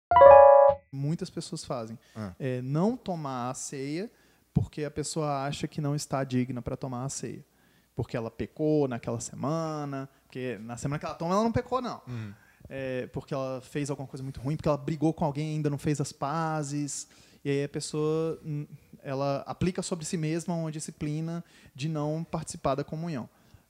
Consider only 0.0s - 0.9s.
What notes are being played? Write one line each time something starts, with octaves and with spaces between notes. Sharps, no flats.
C#5 D5 F5 G#5 B5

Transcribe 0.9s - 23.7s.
muitas pessoas fazem. Ah. É não tomar a ceia porque a pessoa acha que não está digna para tomar a ceia. Porque ela pecou naquela semana, porque na semana que ela toma ela não pecou, não. Hum. É, porque ela fez alguma coisa muito ruim, porque ela brigou com alguém ainda não fez as pazes. E aí a pessoa hum, ela aplica sobre si mesma uma disciplina de não participar da comunhão.